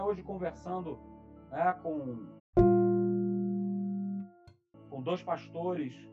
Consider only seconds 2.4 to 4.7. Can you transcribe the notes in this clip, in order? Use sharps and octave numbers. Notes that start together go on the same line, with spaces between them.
A#2 G3 F4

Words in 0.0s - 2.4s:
hoje conversando né, com,